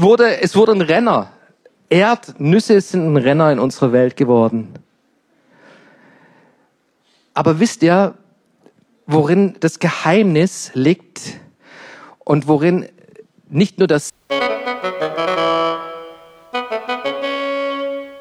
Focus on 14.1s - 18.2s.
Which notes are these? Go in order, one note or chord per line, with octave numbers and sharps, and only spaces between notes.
C#4
B3
A3
B3
F#3
D#3
E3
F#3
E3
B3
A3
B3
C#4
C#4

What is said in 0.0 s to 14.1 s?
wurde, es wurde ein Renner. Erdnüsse sind ein Renner in unserer Welt geworden. Aber wisst ihr, worin das Geheimnis liegt und worin nicht nur das